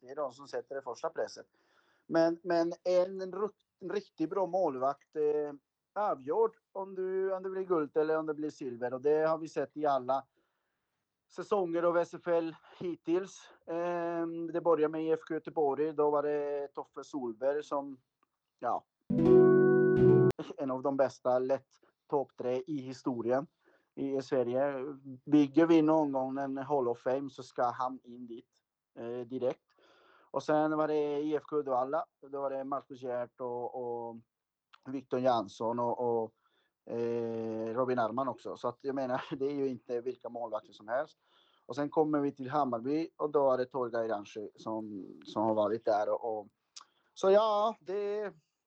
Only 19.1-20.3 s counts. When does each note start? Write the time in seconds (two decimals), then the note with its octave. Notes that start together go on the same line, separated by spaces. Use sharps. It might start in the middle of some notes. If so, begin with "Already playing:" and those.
Already playing: D3 G3 B3
19.18 E4
19.25 F#4
19.97 C3 F#3 C4 E4 F#4
20.09 A4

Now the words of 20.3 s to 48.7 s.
en av de bästa, lätt topp tre i historien i Sverige. Bygger vi någon gång en Hall of Fame så ska han in dit eh, direkt. Och sen var det IFK Uddevalla. Då var det Marcus Hjert och, och Victor Jansson och, och eh, Robin Arman också. Så att jag menar, det är ju inte vilka målvakter som helst. Och sen kommer vi till Hammarby och då är det Tolga Iranci som, som har varit där. Och, och, så ja, det,